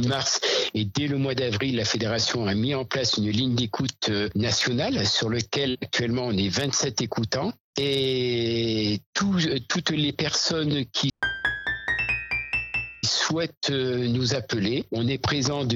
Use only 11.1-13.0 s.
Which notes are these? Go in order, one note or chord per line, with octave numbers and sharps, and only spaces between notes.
G6
G#6
A6
A#6
E7
D#7
D7
E7
E7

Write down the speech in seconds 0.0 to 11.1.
de mars, et dès le mois d'avril, la fédération a mis en place une ligne d'écoute euh, nationale sur lequel actuellement on est 27 écoutants et toutes les personnes qui